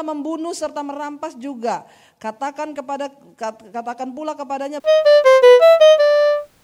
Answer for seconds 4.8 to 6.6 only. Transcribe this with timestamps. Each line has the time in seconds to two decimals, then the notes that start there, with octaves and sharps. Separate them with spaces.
4.87 D#5
5.05 D5
5.25 C5
5.43 B4
5.61 E5
5.80 D#5
5.99 D5